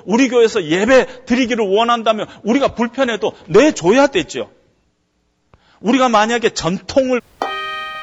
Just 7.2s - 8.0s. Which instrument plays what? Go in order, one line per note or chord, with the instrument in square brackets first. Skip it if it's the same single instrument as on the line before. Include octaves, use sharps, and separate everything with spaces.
[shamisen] G4 [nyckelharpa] D#5 G5